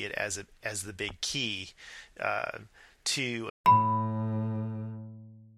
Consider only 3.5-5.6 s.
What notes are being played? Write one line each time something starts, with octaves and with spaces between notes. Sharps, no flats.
A2 B5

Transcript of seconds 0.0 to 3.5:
it as a as the big key uh, to